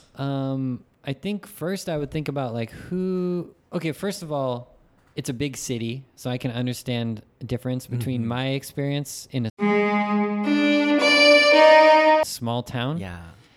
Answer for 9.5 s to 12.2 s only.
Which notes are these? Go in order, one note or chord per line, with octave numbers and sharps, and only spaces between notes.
G#3
D4
D5
D#4